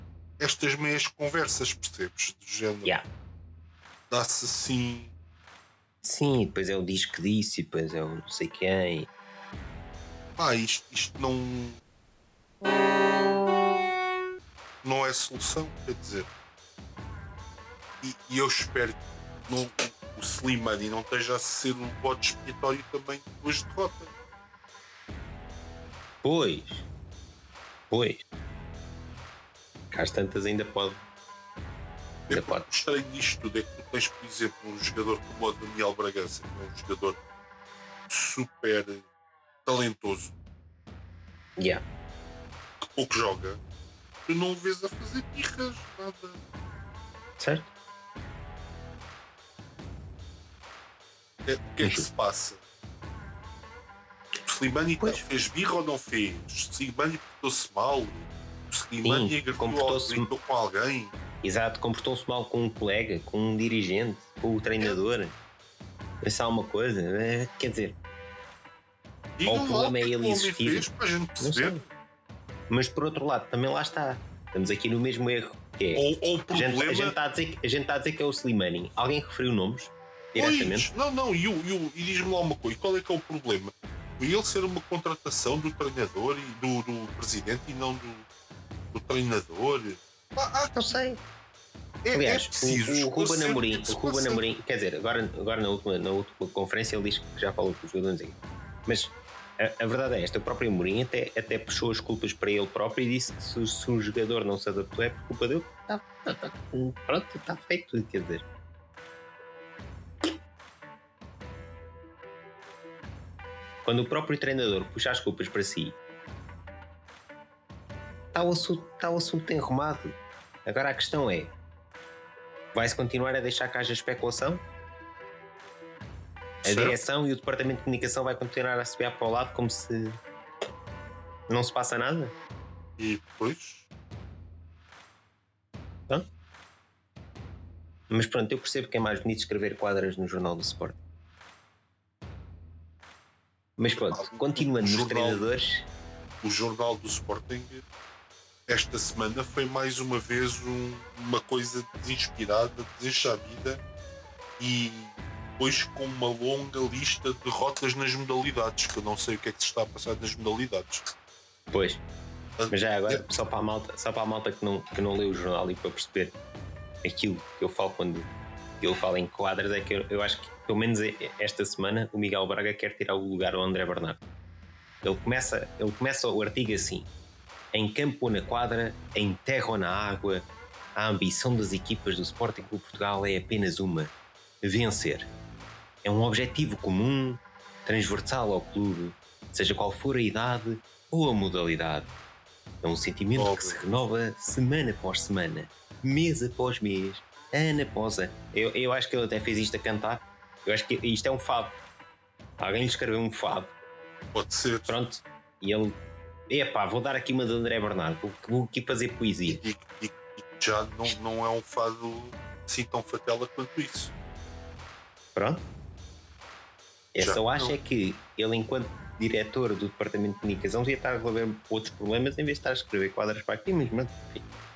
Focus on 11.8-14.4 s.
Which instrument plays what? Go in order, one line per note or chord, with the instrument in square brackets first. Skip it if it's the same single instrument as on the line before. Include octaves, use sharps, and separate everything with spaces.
[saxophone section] C#3 D#4 G4 [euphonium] G3
[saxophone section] F#4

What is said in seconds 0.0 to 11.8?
estas meias conversas, percebes? Do género. Yeah. Dá-se assim. Sim, depois é o diz que disse, depois é o não sei quem. Ah, isto, isto não,